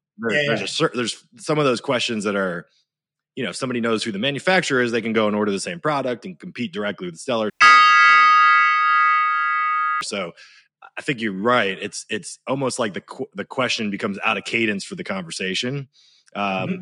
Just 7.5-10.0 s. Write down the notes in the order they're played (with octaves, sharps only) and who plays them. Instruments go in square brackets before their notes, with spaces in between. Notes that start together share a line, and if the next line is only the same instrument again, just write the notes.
[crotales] D#6 F6 G#6 B6 C#7 E7